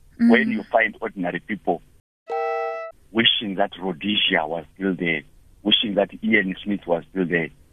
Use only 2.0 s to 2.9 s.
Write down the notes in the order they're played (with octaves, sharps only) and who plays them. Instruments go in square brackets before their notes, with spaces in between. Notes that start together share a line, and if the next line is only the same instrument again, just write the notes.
[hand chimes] A#4 G5 [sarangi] E5